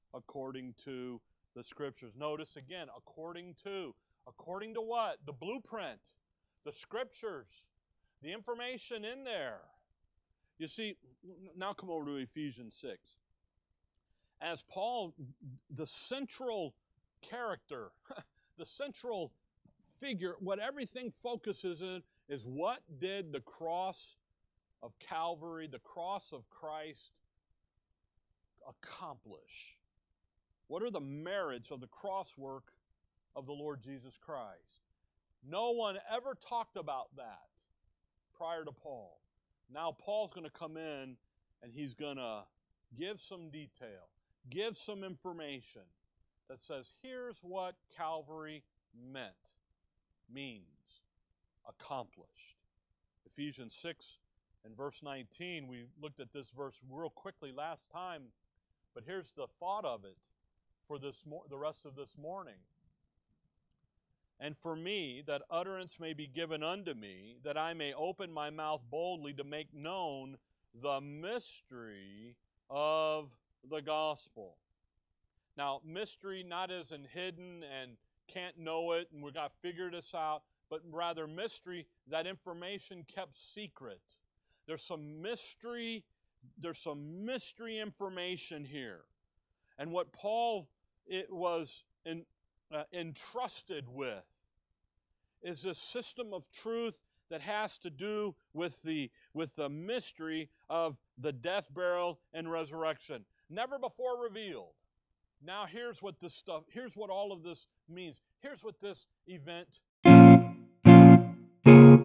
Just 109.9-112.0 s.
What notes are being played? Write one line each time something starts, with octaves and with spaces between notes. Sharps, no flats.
A#2 F3 C#4 F4
A#2 F3 C#4 F4
C#3 A#3 F4 G#4 C#5